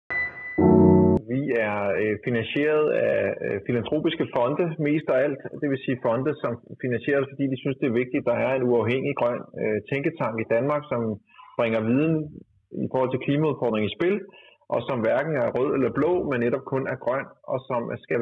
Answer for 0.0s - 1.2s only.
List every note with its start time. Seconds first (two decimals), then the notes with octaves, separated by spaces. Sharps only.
0.10 B6
0.58 F#2 D#3 F#3 A3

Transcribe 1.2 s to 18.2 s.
vi er øh, finansieret af øh, filantropiske fonde, mest af alt. Det vil sige fonde, som finansieres, fordi de synes, det er vigtigt, at der er en uafhængig grøn øh, tænketank i Danmark, som bringer viden i forhold til klimaudfordringen i spil, og som hverken er rød eller blå, men netop kun er grøn, og som skal